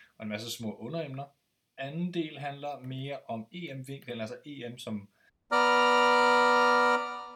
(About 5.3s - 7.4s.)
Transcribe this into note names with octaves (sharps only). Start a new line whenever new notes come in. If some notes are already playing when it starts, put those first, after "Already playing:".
B3 D5 A#5 F6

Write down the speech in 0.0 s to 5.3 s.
og en masse små underemner. Anden del handler mere om EM-vinklen, altså EM som